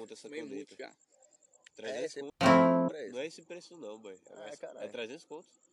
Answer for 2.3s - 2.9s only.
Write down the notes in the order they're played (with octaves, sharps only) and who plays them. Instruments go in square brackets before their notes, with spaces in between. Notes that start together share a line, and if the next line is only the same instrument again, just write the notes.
[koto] F3 A3 C4 E4